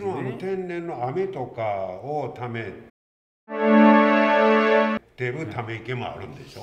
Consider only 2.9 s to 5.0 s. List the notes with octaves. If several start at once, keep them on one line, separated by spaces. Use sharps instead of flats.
A3 D4 C#5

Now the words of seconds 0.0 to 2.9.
もちろんあの天然の雨とかを貯め